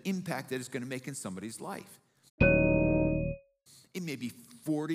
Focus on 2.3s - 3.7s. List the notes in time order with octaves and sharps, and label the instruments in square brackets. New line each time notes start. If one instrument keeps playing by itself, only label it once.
[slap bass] D#1 F#3 [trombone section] A1 D#4 [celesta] C#5 D#7